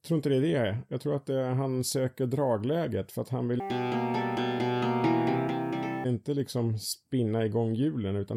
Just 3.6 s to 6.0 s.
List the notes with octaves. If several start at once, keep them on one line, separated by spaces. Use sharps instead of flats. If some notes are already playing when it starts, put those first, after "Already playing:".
Already playing: G3 G4
B2
A#3
G3 A4
B2
B2
A#3
E3 A#4
C3
C3
G3
A4